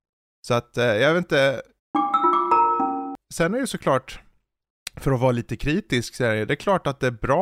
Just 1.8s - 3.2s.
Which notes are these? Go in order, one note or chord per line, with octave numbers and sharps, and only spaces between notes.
D4 D6
E6
F4
D6
A#4 A#5
C#4